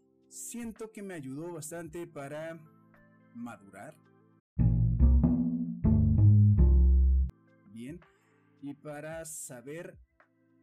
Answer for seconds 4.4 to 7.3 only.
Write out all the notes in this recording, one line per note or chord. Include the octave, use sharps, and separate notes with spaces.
A1 A#2
C2 A#3
F3 A#3 B3
D1 G1 A3
G#2 G#3
C2 F3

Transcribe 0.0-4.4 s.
siento que me ayudó bastante para madurar